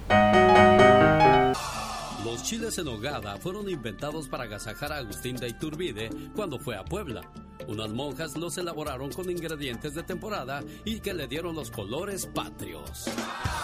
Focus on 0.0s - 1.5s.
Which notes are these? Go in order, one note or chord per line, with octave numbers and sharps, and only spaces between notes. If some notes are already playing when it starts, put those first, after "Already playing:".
G#2 D#5 F#5
F#3 D#5 F#5
G#5
G#2 D#5 F#5
C3 D#5 F#5
D#3
C3 G#5
F#5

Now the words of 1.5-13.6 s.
Los chiles en hogada fueron inventados para agasajar a Agustín de Iturbide cuando fue a Puebla. Unas monjas los elaboraron con ingredientes de temporada y que le dieron los colores patrios.